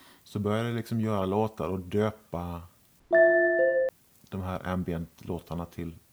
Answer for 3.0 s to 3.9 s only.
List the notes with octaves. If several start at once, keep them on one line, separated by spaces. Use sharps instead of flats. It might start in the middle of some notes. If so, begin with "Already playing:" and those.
F4 E5 A6
C5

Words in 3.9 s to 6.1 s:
de här ambient-låtarna till